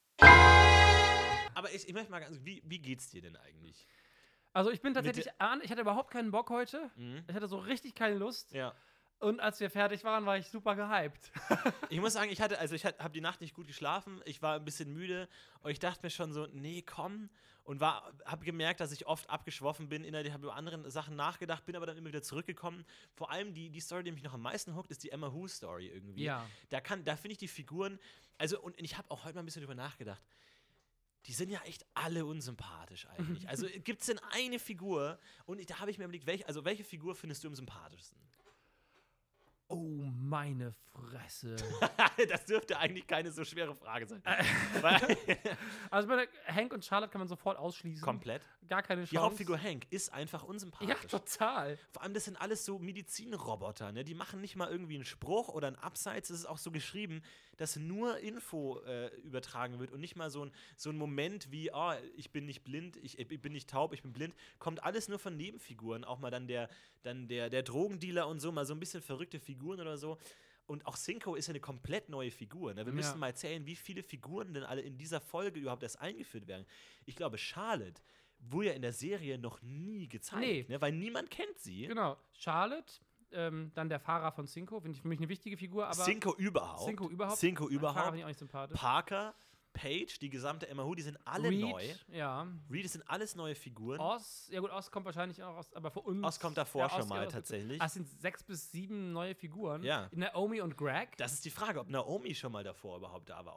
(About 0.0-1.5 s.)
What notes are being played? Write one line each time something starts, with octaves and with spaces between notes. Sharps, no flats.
E2 D3 B3 F4 G#4 G6 B6 C7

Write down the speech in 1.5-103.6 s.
Aber ich, ich möchte mal ganz, wie, wie geht's dir denn eigentlich? Also ich bin tatsächlich an, ich hatte überhaupt keinen Bock heute. Mhm. Ich hatte so richtig keine Lust. Ja. Und als wir fertig waren, war ich super gehypt. Ich muss sagen, ich hatte, also ich habe die Nacht nicht gut geschlafen, ich war ein bisschen müde und ich dachte mir schon so, nee, komm. Und war, habe gemerkt, dass ich oft abgeschwoffen bin, innerlich habe über andere Sachen nachgedacht, bin aber dann immer wieder zurückgekommen. Vor allem die, die Story, die mich noch am meisten hookt, ist die Emma Who Story irgendwie. Ja. Da kann, da finde ich die Figuren, also und ich habe auch heute mal ein bisschen drüber nachgedacht. Die sind ja echt alle unsympathisch eigentlich. Also gibt es denn eine Figur und da habe ich mir überlegt, welche, also welche Figur findest du am sympathischsten? Oh, meine Fresse. das dürfte eigentlich keine so schwere Frage sein. Also bei der Hank und Charlotte kann man sofort ausschließen. komplett. Gar keine Chance. Die Hauptfigur Hank ist einfach Ja, unsympathisch. total. Vor allem, das sind alles so Medizinroboter, ne? Die machen nicht mal irgendwie einen Spruch oder einen Abseits. Es ist auch so geschrieben, dass nur Info äh, übertragen wird und nicht mal so ein, so ein Moment wie, oh, ich bin nicht blind, ich, ich bin nicht taub, ich bin blind. Kommt alles nur von Nebenfiguren. Auch mal dann der, dann der, der Drogendealer und so, mal so ein bisschen verrückte Figuren oder so. Und auch Cinco ist ja eine komplett neue Figur. Ne? Wir Ja. müssen mal erzählen, wie viele Figuren denn alle in dieser Folge überhaupt erst eingeführt werden. Ich glaube, Charlotte wurde ja in der Serie noch nie gezeigt, Nee. ne? weil niemand kennt sie. Genau. Charlotte, ähm, dann der Fahrer von Cinco, finde ich für mich eine wichtige Figur, aber Cinco überhaupt. Cinco überhaupt. Cinco Fahrer überhaupt. finde ich auch nicht sympathisch. Parker, Page, die gesamte Emma Who, die sind alle Reed, neu. Ja. Reed, das sind alles neue Figuren. Oz, ja gut, Oz kommt wahrscheinlich auch aus, aber für uns. Oz kommt davor Ja, schon Oz- mal Oz- tatsächlich. Ah, es sind sechs bis sieben neue Figuren. Ja. Naomi und Greg. Das ist die Frage, ob Naomi schon mal davor überhaupt da war.